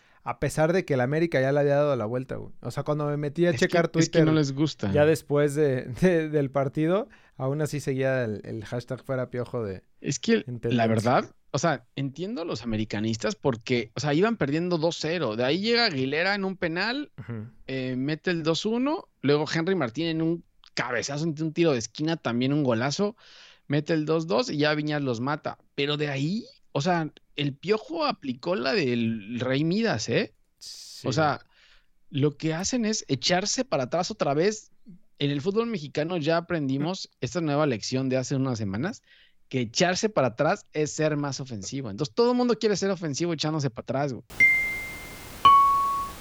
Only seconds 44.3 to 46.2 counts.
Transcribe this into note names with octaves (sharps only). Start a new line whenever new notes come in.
C7
C#6